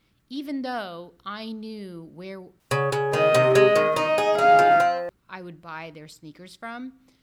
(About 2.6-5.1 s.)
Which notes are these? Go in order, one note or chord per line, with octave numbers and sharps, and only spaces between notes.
C#3
C#3
D#3 D#5
C3
G#3 D#5
D#3
D#4 D#5
G#4
D#4 F5
F3
C4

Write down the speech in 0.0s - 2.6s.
even though I knew where